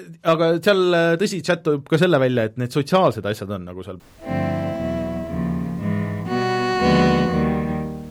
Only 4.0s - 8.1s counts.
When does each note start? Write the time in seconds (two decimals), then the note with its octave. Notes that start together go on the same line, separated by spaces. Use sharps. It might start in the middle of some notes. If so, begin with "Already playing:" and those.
4.23 G2 D3 F3 A3 C4 E4
4.74 E2 B2 F#3
5.25 D#2 C#3 F3
5.77 G#2 E3 G#3
6.28 B2 G3 B3 F#4
6.79 D#2 D3 F3 G#3 B3
7.29 D#2 D#3 G3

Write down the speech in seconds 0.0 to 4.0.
aga seal tõsi, chat toob ka selle välja, et need sotsiaalsed asjad on nagu seal